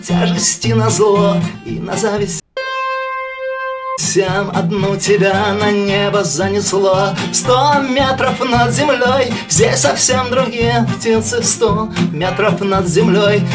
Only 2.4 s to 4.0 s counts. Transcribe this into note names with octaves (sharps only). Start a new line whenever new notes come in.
C5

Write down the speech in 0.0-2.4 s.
тяжести на зло. И на зависть